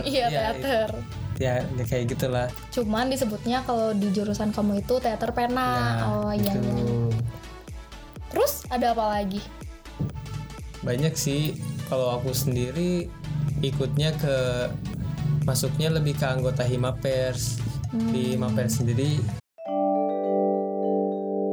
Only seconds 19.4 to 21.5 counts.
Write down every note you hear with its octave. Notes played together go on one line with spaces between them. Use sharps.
E5
G3 D4 D5 G5
A4 D5
G4 B4
G3 D4 G4 B4
A4
G3 D4 A4
G4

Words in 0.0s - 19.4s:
Iya Ya, teater. Ya, ya kayak gitulah. Cuman disebutnya kalau di jurusan kamu itu teater pena. Ya, oh iya gitu. iya. Terus ada apa lagi? Banyak sih kalau aku sendiri ikutnya ke masuknya lebih ke anggota Hima Pers. Di Hima Pers sendiri